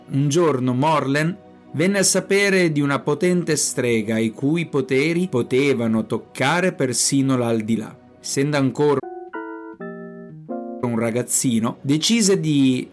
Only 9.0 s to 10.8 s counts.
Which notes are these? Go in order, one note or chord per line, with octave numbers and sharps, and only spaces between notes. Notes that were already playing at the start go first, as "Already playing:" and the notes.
F4 F#4 F#5
E4 A4 A#5 B5 F6 F#6
F3 A#3 G4 D#5 E6 A6
D#3
A#3 C4 F4 C5 D5 F5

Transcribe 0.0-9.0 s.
un giorno Morlen venne a sapere di una potente strega i cui poteri potevano toccare persino l'aldilà. Essendo ancora